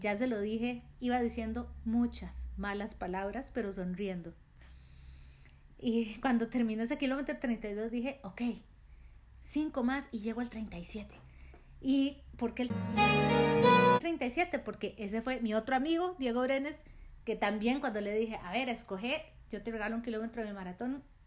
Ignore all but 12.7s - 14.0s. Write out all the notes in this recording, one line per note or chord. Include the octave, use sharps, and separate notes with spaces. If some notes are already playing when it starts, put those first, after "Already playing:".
Already playing: G#2 F#3 A#3
D2 D3 G#3 B3 G#4
A#4
B2 F#3 B3 B4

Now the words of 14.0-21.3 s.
37? Porque ese fue mi otro amigo, Diego Brenes, que también cuando le dije, a ver, escoge, yo te regalo un kilómetro de maratón,